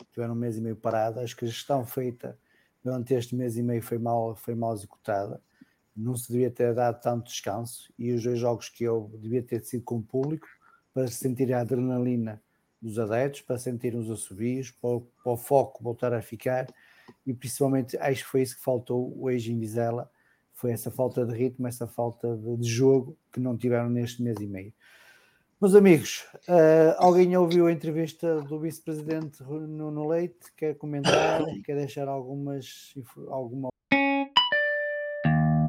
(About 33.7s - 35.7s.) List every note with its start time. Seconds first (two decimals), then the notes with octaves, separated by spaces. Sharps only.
33.92 C#4
34.37 B5
34.52 D5
35.25 D#2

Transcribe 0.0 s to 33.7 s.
Tiveram um mês e meio parado, acho que a gestão feita durante este mês e meio foi mal, foi mal executada não se devia ter dado tanto descanso e os dois jogos que eu devia ter sido com o público para sentir a adrenalina dos adeptos, para sentir os assobios, para, para, o foco voltar a ficar e principalmente acho que foi isso que faltou hoje em Vizela, foi essa falta de ritmo, essa falta de, de jogo que não tiveram neste mês e meio. Meus amigos, uh, alguém ouviu a entrevista do vice-presidente Nuno Leite? Quer comentar? Quer deixar algumas, alguma